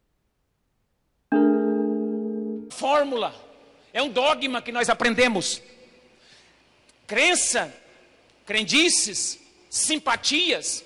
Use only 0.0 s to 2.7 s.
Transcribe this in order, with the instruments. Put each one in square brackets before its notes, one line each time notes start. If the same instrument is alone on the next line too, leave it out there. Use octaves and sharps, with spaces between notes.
[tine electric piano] A3 G#4 A#4 [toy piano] D4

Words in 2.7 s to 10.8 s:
fórmula, é um dogma que nós aprendemos. Crença, crendices, simpatias,